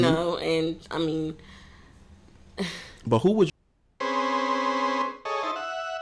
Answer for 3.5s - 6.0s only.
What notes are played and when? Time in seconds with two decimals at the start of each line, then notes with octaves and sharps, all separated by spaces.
4.00 C4 C#4 G#4 B4 C5
5.25 G#4 A4 C#5 D#5
5.43 D#4 E4 C5 A5
5.56 E5 F#5